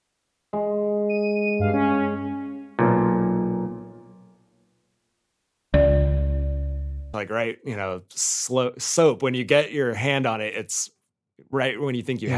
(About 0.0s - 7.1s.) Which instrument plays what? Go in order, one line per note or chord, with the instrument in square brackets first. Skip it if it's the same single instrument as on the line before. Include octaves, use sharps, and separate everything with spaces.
[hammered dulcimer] G#3
[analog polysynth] D#7
G2 F5
C#4
[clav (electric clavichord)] B1 A#2
[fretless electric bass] C#2 [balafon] D5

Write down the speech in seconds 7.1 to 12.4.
Like right, you know, slow, soap. When you get your hand on it, it's right when you think you yeah.